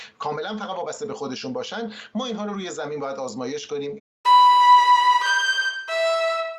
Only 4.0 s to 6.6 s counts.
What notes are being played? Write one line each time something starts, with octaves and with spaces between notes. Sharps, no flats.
B5
G6
E5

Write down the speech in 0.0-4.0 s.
کاملا فقط وابسته به خودشون باشن. ما اینها رو روی زمین باید آزمایش کنیم.